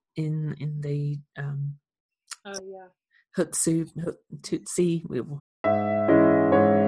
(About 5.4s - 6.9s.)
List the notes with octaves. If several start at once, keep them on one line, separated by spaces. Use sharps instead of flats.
G#2 E5
E3 G#3 C#4 E4 D#5
G#2 C#5